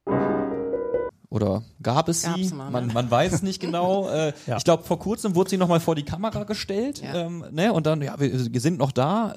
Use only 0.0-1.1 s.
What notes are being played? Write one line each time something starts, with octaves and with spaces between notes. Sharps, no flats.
C#2 B2 G3 C#4 D#4 G#4
D#4
A#4
B4
B4